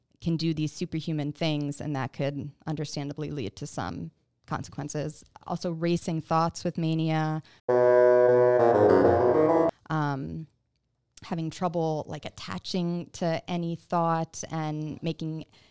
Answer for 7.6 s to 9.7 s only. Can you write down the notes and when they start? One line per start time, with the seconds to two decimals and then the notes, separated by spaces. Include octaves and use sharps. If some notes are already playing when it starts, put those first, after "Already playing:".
7.69 B2
8.28 B2
8.59 A#2
8.73 G#2
8.88 F#2
9.04 A#2
9.19 B2
9.33 D#3
9.48 E3